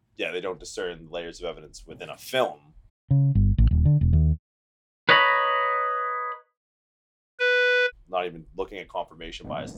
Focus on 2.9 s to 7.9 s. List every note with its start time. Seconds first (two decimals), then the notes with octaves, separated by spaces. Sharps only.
3.11 C#3
3.35 G1
3.58 A1
3.71 D#1
3.85 D3
4.01 E1
4.13 D#2
5.09 B4 C#5 D#5 A#5 B5
7.40 B4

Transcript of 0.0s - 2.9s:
yeah, they don't discern layers of evidence within a film.